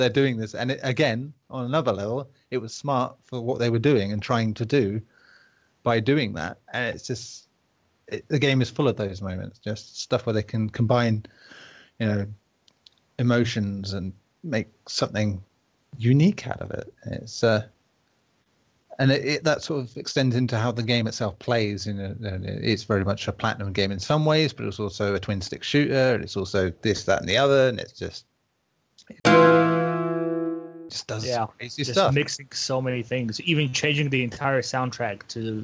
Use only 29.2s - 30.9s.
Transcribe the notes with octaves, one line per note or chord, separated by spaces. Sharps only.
E3 F4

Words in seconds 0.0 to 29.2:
they're doing this, and it, again, on another level, it was smart for what they were doing and trying to do by doing that. And it's just it, the game is full of those moments, just stuff where they can combine, you know, emotions and make something unique out of it. It's uh, and it, it, that sort of extends into how the game itself plays. You know, it's very much a platinum game in some ways, but it's also a twin stick shooter. And it's also this, that, and the other, and it's just it